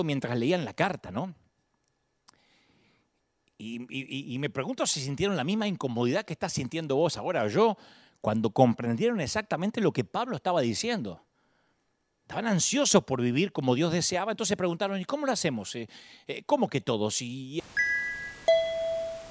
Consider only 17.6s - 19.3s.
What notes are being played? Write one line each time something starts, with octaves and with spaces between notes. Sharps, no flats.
G#6 B6
E5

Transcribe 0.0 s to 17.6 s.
mientras leían la carta, ¿no? Y, me pregunto si sintieron la misma incomodidad que estás sintiendo vos ahora yo cuando comprendieron exactamente lo que Pablo estaba diciendo. Estaban ansiosos por vivir como Dios deseaba, entonces preguntaron, ¿y cómo lo hacemos? Eh, eh, ¿Cómo que todos? ¿Y